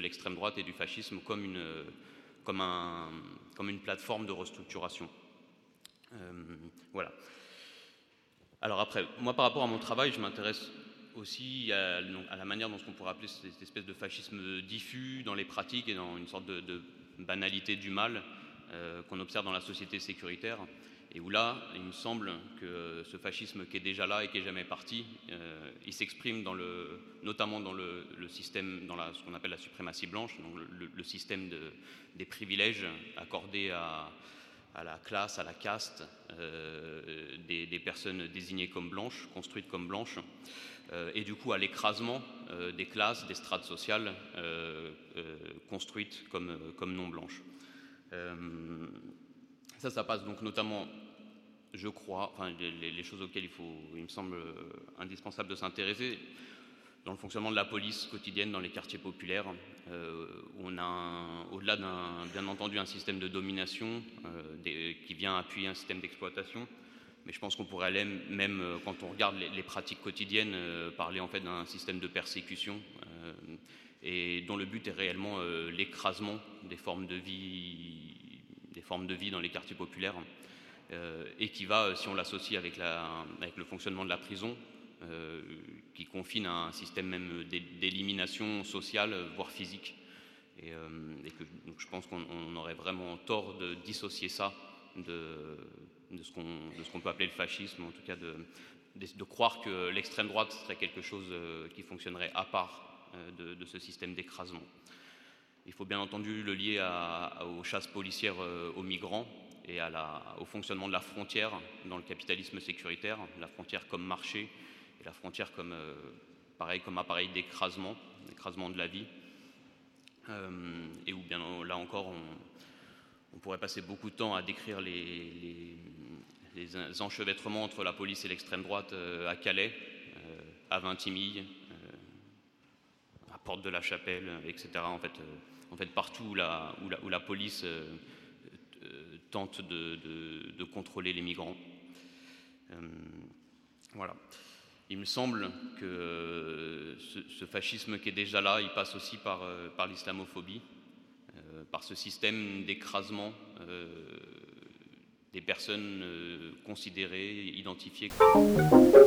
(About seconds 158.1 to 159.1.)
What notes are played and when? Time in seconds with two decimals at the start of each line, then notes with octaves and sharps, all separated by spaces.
158.20 A4 C5 A#5 D6
158.35 D3 G#3
158.56 D#2 F#5
158.71 B2 C4 D#4 F4
158.93 G#3 C#4 G4 G#4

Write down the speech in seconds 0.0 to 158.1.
l'extrême droite et du fascisme comme une, comme, un, comme une plateforme de restructuration. Euh, voilà. Alors après, moi par rapport à mon travail, je m'intéresse aussi à, la manière dont ce qu'on pourrait appeler cette espèce de fascisme diffus dans les pratiques et dans une sorte de, banalité du mal qu'on observe dans la société sécuritaire. Et où là, il me semble que ce fascisme qui est déjà là et qui est jamais parti, euh, il s'exprime notamment dans le, système, dans ce qu'on appelle la suprématie blanche, donc le, système de, des privilèges accordés à, à, la classe, à la caste euh, des, personnes désignées comme blanches, construites comme blanches, euh, et du coup à l'écrasement des classes, des strates sociales construites comme, non blanches. Ça, ça passe donc notamment, je crois, enfin, les, choses auxquelles il, faut, il me semble euh, indispensable de s'intéresser, dans le fonctionnement de la police quotidienne dans les quartiers populaires, euh, on a, au-delà d'un, bien entendu, un système de domination euh, qui vient appuyer un système d'exploitation, mais je pense qu'on pourrait même quand on regarde les, pratiques quotidiennes, parler en fait d'un système de persécution et dont le but est réellement l'écrasement des formes de vie dans les quartiers populaires, euh, et qui va, si on l'associe avec, le fonctionnement de la prison, euh, qui confine à un système même d'élimination sociale, voire physique. Et, euh, que je pense qu'on aurait vraiment tort de dissocier ça de, ce qu'on peut appeler le fascisme, en tout cas de, croire que l'extrême droite serait quelque chose qui fonctionnerait à part de, ce système d'écrasement. Il faut bien entendu le lier aux chasses policières euh, aux migrants et au fonctionnement de la frontière dans le capitalisme sécuritaire, la frontière comme marché et la frontière comme, euh, pareil, comme appareil d'écrasement, d'écrasement de la vie. Euh, et où bien là encore, on, pourrait passer beaucoup de temps à décrire les, enchevêtrements entre la police et l'extrême droite à Calais, à Vintimille, à Porte de la Chapelle, etc. En fait, partout où la, police euh, euh, tente de, contrôler les migrants. Euh, voilà. Il me semble que ce, fascisme qui est déjà là, il passe aussi par, par l'islamophobie, par ce système d'écrasement des personnes considérées, identifiées